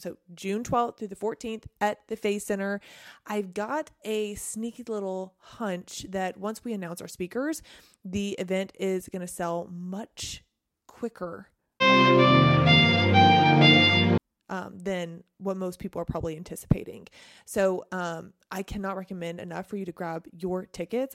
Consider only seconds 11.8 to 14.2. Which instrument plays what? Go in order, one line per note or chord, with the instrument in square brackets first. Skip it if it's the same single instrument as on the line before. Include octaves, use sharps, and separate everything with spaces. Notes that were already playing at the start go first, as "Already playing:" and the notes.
Already playing: [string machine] C3 G3 C4 F4 [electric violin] C5
[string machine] F2 C3 D#3 A#3 [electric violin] D5
[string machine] G2 F3 A#3 [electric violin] F5
[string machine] D3 F3 A#3 D#4 [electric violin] G5
[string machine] G2 F3 A#3 [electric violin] F5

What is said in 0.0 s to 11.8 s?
So June 12th through the 14th at the Face Center. I've got a sneaky little hunch that once we announce our speakers, the event is going to sell much quicker